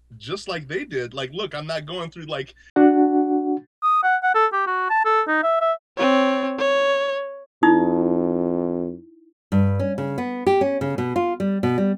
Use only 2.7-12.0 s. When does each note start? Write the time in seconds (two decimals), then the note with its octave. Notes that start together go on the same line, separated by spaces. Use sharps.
2.76 D4 F#4 F#5
3.83 D#6
4.03 F#5
4.23 F#5
4.35 A4
4.53 G4
4.67 F#4
4.90 A5
5.05 A4
5.28 D#4
5.43 E5
5.61 E5
5.97 C4 C#5
6.59 C#5
7.63 F2 D#4 E4 D#6
9.52 G2
9.80 C#4
9.98 C#3
10.18 B3
10.47 G4
10.61 C#4
10.81 C#3
10.98 B2
11.16 F4
11.40 G3
11.63 B2
11.78 G3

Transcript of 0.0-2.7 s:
just like they did. Like, look, I'm not going through like